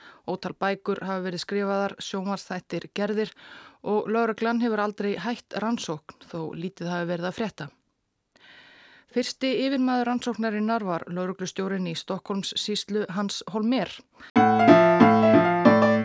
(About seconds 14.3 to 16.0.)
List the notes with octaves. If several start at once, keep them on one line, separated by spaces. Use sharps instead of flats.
A2 F#5
F5
F3 E5
A2 F5
E5
F3
F5
A2 D5
D5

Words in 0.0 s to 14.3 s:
Ótal bækur hafa verið skrifaðar, sjómarsþættir gerðir og lauraglann hefur aldrei hætt rannsókn, þó lítið hafi verið að frétta. Fyrsti yfirmaður rannsóknarinnar var lauruglustjórin í Stokkólms síslu Hans Holmér.